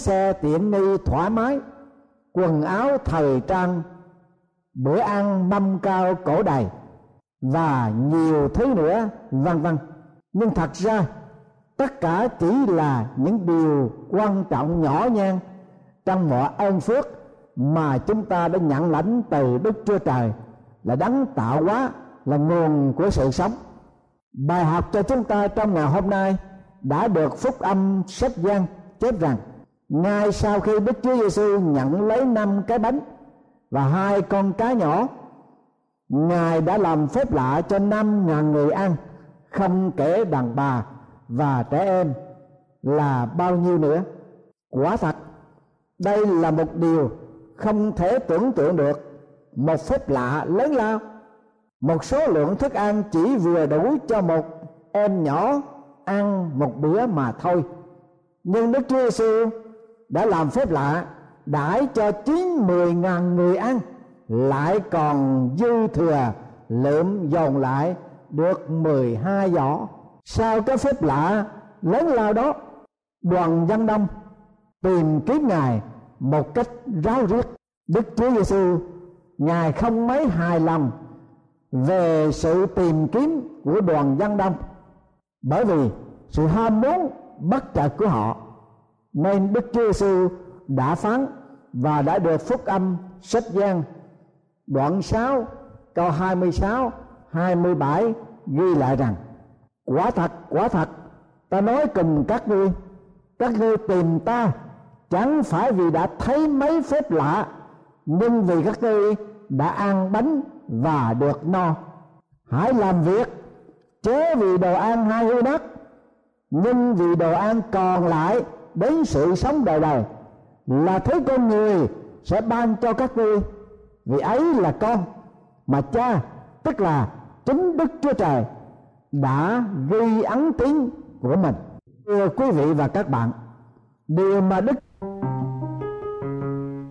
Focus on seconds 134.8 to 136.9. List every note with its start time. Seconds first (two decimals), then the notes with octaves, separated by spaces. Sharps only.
135.02 G3
135.22 C3
135.41 C3
135.61 D#4
135.81 G#4
136.02 G#4
136.22 C#3
136.41 C#3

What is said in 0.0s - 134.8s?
xe tiện nghi thoải mái, quần áo thời trang, bữa ăn mâm cao cổ đầy và nhiều thứ nữa, vân vân. Nhưng thật ra tất cả chỉ là những điều quan trọng nhỏ nhen trong mọi ơn phước mà chúng ta đã nhận lãnh từ đức chúa trời là đấng tạo hóa, là nguồn của sự sống. Bài học cho chúng ta trong ngày hôm nay đã được phúc âm sách gian chép rằng, ngay sau khi đức chúa giêsu nhận lấy năm cái bánh và hai con cá nhỏ, ngài đã làm phép lạ cho năm ngàn người ăn, không kể đàn bà và trẻ em là bao nhiêu nữa? Quả thật. Đây là một điều không thể tưởng tượng được. Một phép lạ lớn lao. Một số lượng thức ăn chỉ vừa đủ cho một em nhỏ ăn một bữa mà thôi. Nhưng đức chúa giêsu đã làm phép lạ đãi cho chín mười ngàn người ăn, lại còn dư thừa lượm dồn lại được mười hai giỏ sau cái phép lạ lớn lao đó? Đoàn dân đông tìm kiếm ngài một cách ráo riết. Đức chúa giêsu ngài không mấy hài lòng về sự tìm kiếm của đoàn dân đông, bởi vì sự ham muốn bất chợt của họ. Nên đức chúa giêsu đã phán và đã được phúc âm sách gian đoạn 6 câu 26 27 ghi lại rằng quả thật quả thật, ta nói cùng các ngươi các ngươi tìm ta chẳng phải vì đã thấy mấy phép lạ, nhưng vì các ngươi đã ăn bánh và được no. Hãy làm việc, chớ vì đồ ăn hai hư đất, nhưng vì đồ ăn còn lại đến sự sống đời đời, là thứ con người sẽ ban cho các ngươi. Vì ấy là con, mà cha, tức là chính đức chúa trời đã ghi ấn tiếng của mình. Thưa quý vị và các bạn, điều mà đức